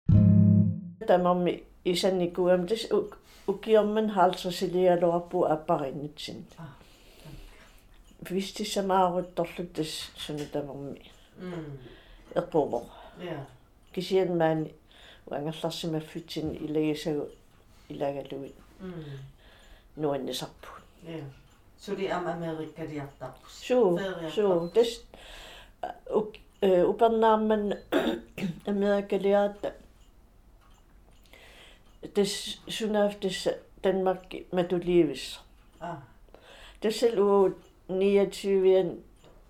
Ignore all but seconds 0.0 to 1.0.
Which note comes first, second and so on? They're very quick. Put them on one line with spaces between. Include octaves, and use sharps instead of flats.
E3 G#2 G#3 F3